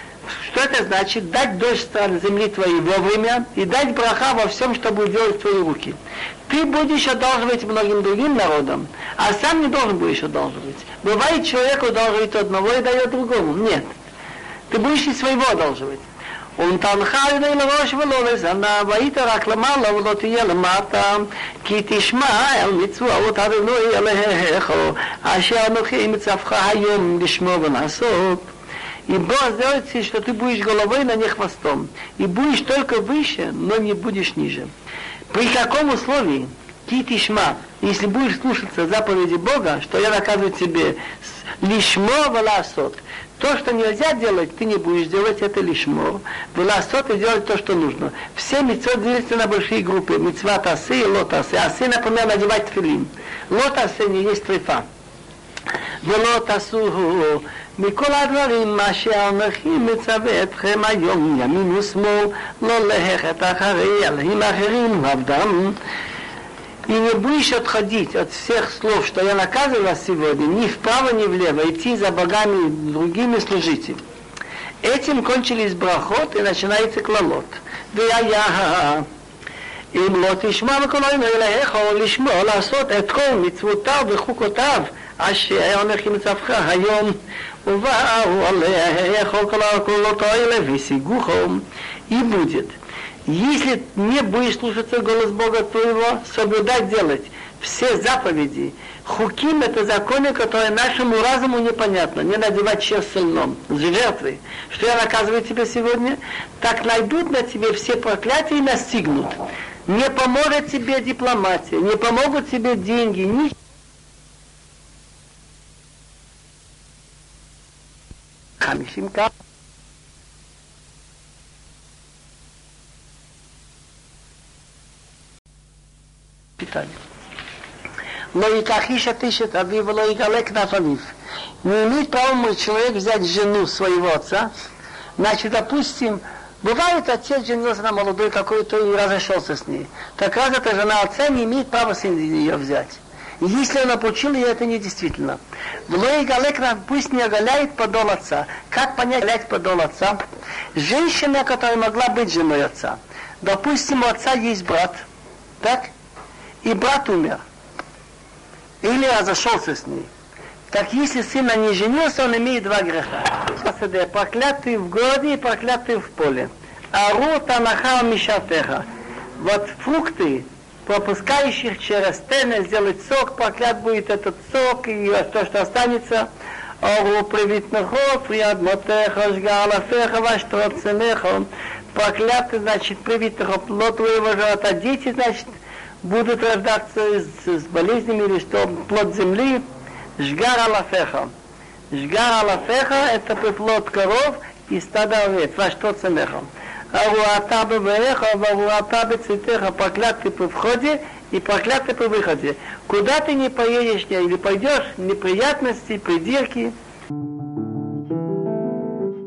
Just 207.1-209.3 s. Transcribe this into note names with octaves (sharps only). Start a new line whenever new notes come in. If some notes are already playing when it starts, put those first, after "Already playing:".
Already playing: D3
D3
D3
A2
D3
D3
E3
G3
A3
B3
A3
G3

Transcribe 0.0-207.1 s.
Что это значит? Дать дождь стран земли твоей вовремя и дать браха во всем, что будет делать твои руки. Ты будешь одалживать многим другим народам, а сам не должен будешь одалживать. Бывает, человек одалживает одного и дает другому. Нет. Ты будешь и своего одалживать. Он תנחה על ידי לראש ולא לזנה, והיית רק למעלה ולא תהיה למטה, כי תשמע אל מצוות אדוני אלוהיך, אשר אנוכי מצווך היום לשמור ולעשות. И Бог сделает, что ты будешь головой, на не хвостом. И будешь только выше, но не будешь ниже. При каком условии? Китишма, если будешь слушаться заповеди Бога, что я наказываю тебе лишмо валасот. То, что нельзя делать, ты не будешь делать, это лишмо. Валасот и делать то, что нужно. Все митцвот делятся на большие группы. Митцва тасы и лотасы. Асы, например, надевать филин. Лотасы не есть трефа. ולא תעשו מכל הדברים מה שאנוכי מצווה אתכם היום ימין ושמאל לא ללכת אחרי אלוהים אחרים ועבדם и не будешь отходить от всех слов, что я наказывал вас сегодня, ни вправо, ни влево, идти за богами другими служить. Этим кончились брахот и начинается клалот. אם לא תשמע בקולנו אלוהיך או לשמוע לעשות את כל מצוותיו וחוקותיו אשר הולך עם צווך היום ובאו עליך כל האלה висигухо и будет. Если не будешь слушаться голос Бога твоего, соблюдать, делать все заповеди, хуким это законы, которые нашему разуму непонятно. Не надевать честь сильном, с жертвы. Что я наказываю тебе сегодня? Так найдут на тебе все проклятия и настигнут. Не поможет тебе дипломатия, не помогут тебе деньги, ни חמישים כך. питание. Но и как ищет, ищет Авив, но и галек на Авив. Не имеет права мой человек взять жену своего отца. Значит, допустим, бывает отец женился на молодой какой-то и разошелся с ней. Так раз эта жена отца не имеет права сын ее взять. Если он обучил ее, это не действительно. Влой Галек пусть не оголяет подол отца. Как понять оголять подол отца? Женщина, которая могла быть женой отца. Допустим, у отца есть брат, так? И брат умер. Или разошелся с ней. Так если сын не женился, он имеет два греха. Проклятый в городе и проклятый в поле. Ару танахал мишатеха. Вот фрукты, пропускающих через тены сделать сок, проклят будет этот сок и то, что останется. Ору привит нахов, яд мотеха, жгала феха, ваш троценеха. Проклятый, значит, привит нахов, плод твоего живота. Дети, значит, будут рождаться с, с болезнями или что, плод земли. Жгар алафеха. Жгар алафеха– это плод коров и стада овец, ваш троценеха. Аруата бевереха, варуата бецитеха, проклятый по входе и проклятый по выходе. Куда ты не поедешь или пойдешь, неприятности, придирки,